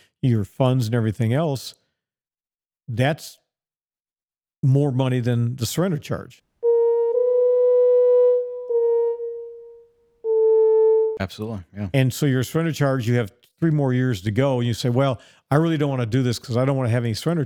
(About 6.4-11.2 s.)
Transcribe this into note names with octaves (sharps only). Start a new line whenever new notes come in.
A#4
B4
A#4
A4